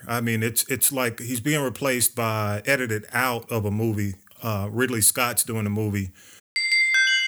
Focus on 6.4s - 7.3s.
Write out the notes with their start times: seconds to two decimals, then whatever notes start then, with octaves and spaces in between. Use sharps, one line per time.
6.56 C7
6.72 C7
6.94 G6
7.07 F#7